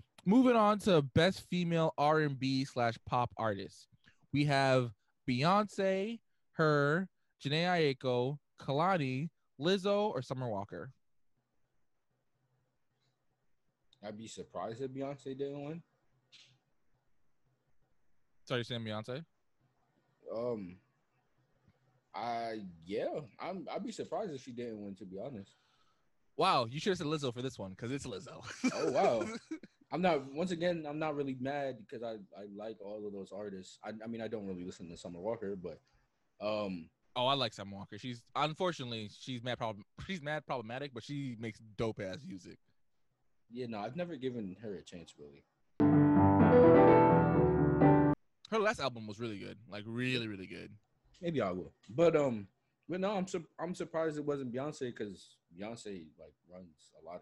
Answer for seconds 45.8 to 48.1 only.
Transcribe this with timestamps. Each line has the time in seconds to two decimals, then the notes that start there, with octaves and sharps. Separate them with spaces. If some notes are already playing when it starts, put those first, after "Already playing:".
Already playing: G2 D3 A3
45.92 D3
46.16 G2
46.39 E2 A3
46.52 B3
46.63 B2 B3 E4
46.74 D4 G4
46.87 B2 E4 A4
47.10 E2
47.34 D2
47.58 D3
47.81 D3 D4 G4